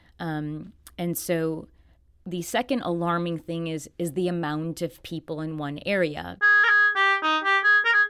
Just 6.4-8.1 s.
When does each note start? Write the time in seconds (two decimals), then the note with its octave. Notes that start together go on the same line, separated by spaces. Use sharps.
6.42 G#4
6.64 A#4
6.68 G#4
6.95 G4
7.23 D#4
7.44 G4
7.64 G#4
7.85 A#4
7.93 G#4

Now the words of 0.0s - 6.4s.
Um, and so the second alarming thing is is the amount of people in one area.